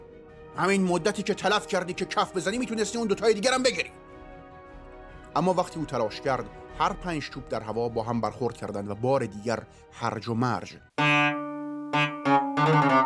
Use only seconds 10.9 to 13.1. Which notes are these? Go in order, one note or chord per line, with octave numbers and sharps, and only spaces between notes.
D3
D3
C#3
D3
D#3
D3
C#3
C3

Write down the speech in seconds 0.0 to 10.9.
همین مدتی که تلف کردی که کف بزنی می‌تونستی اون دوتای دیگرم بگیری. اما وقتی او تلاش کرد هر پنج توپ در هوا با هم برخورد کردند و بار دیگر هرج و مرج